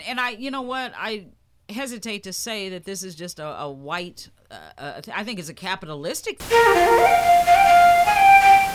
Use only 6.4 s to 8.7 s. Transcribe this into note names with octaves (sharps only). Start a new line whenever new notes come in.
A#4
G4
F4
A#4
F5
G5
F5
F5
F5
G5
F5
G#5
G5
G5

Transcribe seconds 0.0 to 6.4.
and I, you know what? I hesitate to say that this is just a, a white. Uh, uh, I think it's a capitalistic